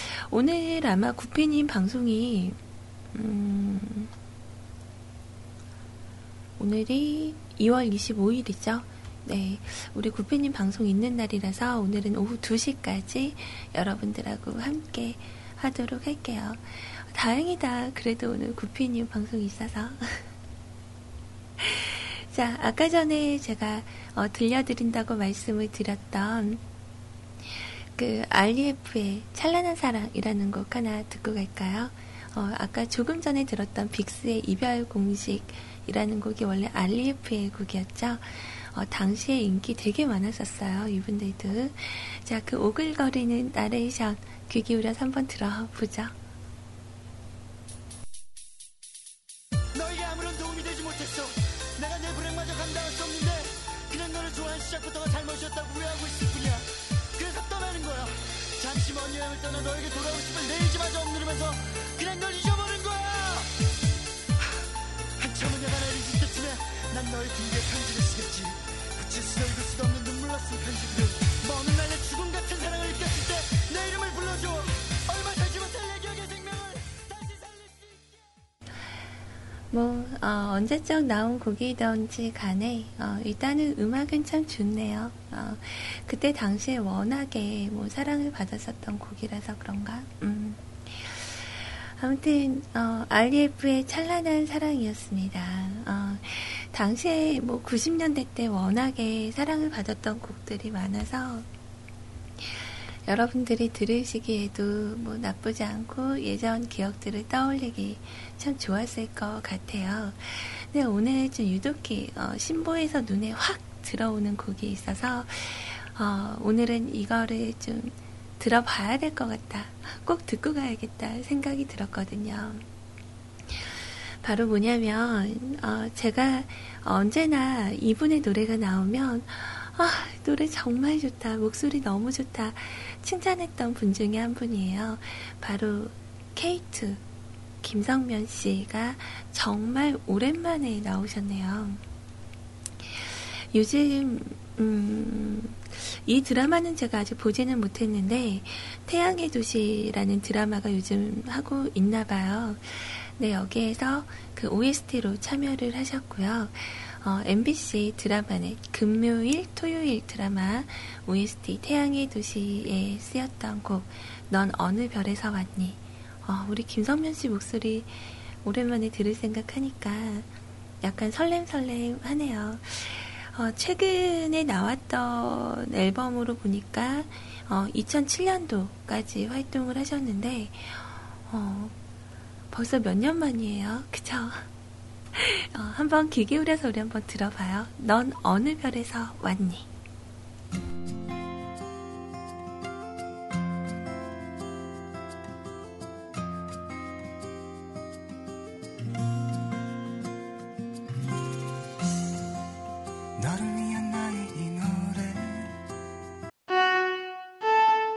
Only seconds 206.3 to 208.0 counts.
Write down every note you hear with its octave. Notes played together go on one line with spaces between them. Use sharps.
F#4
A4